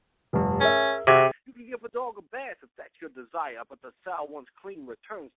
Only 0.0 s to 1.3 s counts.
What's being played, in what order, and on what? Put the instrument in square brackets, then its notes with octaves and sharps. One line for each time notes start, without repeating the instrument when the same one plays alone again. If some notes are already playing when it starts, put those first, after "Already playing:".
[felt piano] F1 G2
[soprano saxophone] C#4 [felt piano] G#4 A#4 E5
[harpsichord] C3 [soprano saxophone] F#4 [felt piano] G#4 E6 G#6